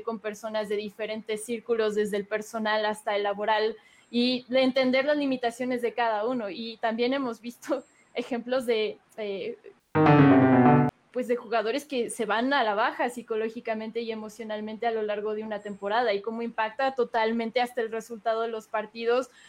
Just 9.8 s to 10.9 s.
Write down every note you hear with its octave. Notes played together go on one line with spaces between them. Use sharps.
D#3
D3
C#3
C3
C3
B2
D3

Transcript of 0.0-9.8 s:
con personas de diferentes círculos, desde el personal hasta el laboral, y de entender las limitaciones de cada uno. Y también hemos visto ejemplos de eh,